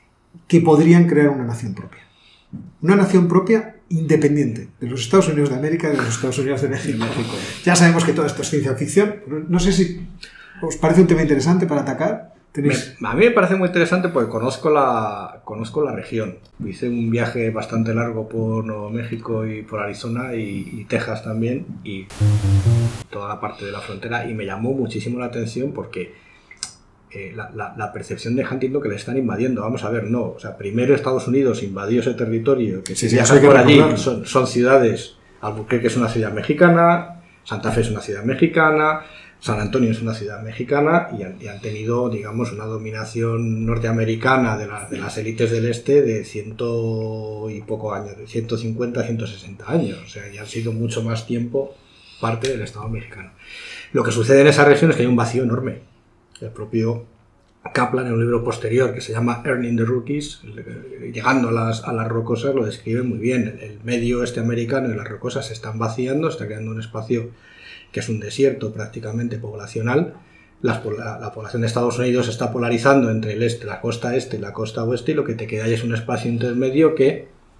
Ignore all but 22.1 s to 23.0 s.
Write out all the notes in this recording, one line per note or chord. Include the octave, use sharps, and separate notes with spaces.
G#2
G2
A#2